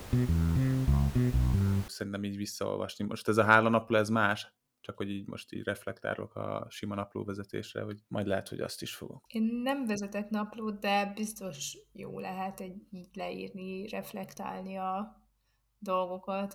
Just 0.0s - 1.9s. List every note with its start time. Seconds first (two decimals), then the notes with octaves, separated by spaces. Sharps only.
0.13 B2
0.29 E2
0.56 C3
0.88 C#2
1.15 B2
1.34 B1
1.54 G2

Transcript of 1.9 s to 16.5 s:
szerintem így visszaolvasni. Most ez a hála ez más, csak hogy így most így reflektálok a sima naplóvezetésre, hogy majd lehet, hogy azt is fogok. Én nem vezetek naplót, de biztos jó lehet egy így leírni, reflektálni a dolgokat,